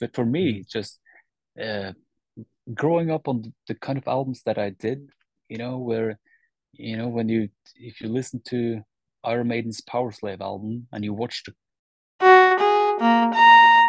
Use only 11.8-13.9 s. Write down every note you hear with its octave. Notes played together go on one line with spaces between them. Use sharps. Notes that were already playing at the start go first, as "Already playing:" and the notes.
F#4
G#4
A#3
A#5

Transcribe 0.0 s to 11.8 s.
But for me, mm. just uh, growing up on the kind of albums that I did, you know, where you know when you if you listen to Iron Maiden's Powerslave album and you watch the